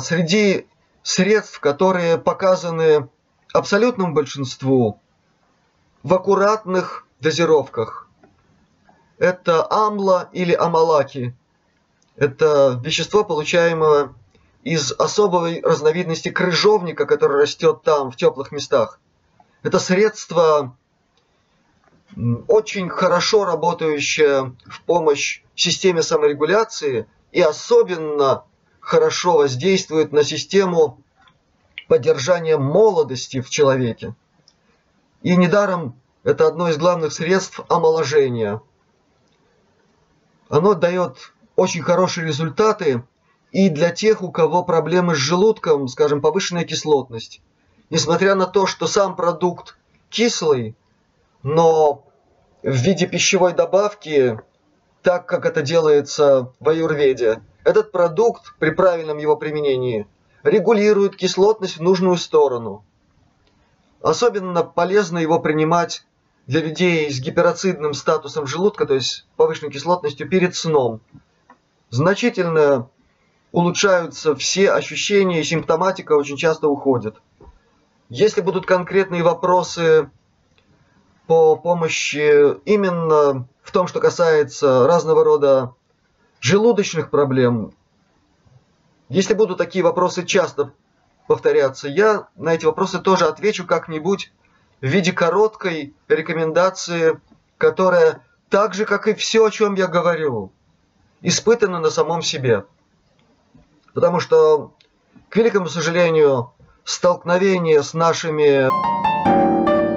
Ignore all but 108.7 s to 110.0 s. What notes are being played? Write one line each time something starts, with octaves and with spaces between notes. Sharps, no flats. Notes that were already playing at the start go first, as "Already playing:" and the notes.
Already playing: C6
A#5
A5
A1 A2 F#3 A#3 D4 G5
D5
D5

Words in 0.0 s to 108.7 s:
среди средств, которые показаны абсолютному большинству в аккуратных дозировках. Это амла или амалаки. Это вещество, получаемое из особой разновидности крыжовника, который растет там, в теплых местах. Это средство очень хорошо работающее в помощь системе саморегуляции и особенно хорошо воздействует на систему поддержания молодости в человеке. И недаром это одно из главных средств омоложения. Оно дает очень хорошие результаты и для тех, у кого проблемы с желудком, скажем, повышенная кислотность. Несмотря на то, что сам продукт кислый, но в виде пищевой добавки, так как это делается в аюрведе, этот продукт при правильном его применении регулирует кислотность в нужную сторону. Особенно полезно его принимать для людей с гиперацидным статусом желудка, то есть повышенной кислотностью перед сном. Значительно улучшаются все ощущения и симптоматика очень часто уходит. Если будут конкретные вопросы по помощи именно в том, что касается разного рода желудочных проблем, если будут такие вопросы часто повторяться, я на эти вопросы тоже отвечу как-нибудь в виде короткой рекомендации, которая так же, как и все, о чем я говорю, испытана на самом себе. Потому что, к великому сожалению, столкновение с нашими